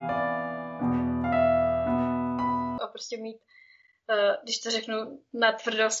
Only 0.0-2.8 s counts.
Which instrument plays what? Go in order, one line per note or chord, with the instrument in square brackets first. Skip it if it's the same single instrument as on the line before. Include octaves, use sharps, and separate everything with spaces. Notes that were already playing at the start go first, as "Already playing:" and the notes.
Already playing: [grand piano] C3 E3 B3 F5 G#5
D5
E2 B2 B3
F5
E5
B2 B3
B5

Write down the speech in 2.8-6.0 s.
a prostě mít, uh, když to řeknu, na tvrdo z